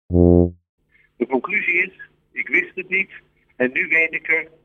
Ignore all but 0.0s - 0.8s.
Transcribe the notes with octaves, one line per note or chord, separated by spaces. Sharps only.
F2